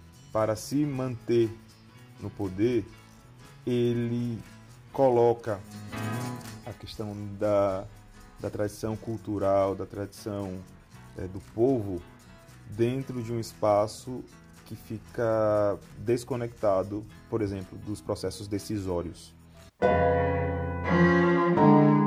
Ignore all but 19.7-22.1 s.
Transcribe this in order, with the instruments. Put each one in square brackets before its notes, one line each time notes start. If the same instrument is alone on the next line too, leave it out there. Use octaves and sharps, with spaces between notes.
[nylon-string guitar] F2 D#5 F5 [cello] C#3 [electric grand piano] B4
[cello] F3 C#4
[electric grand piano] D3 A#5 [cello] G#3 [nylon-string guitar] E4 D#5 G5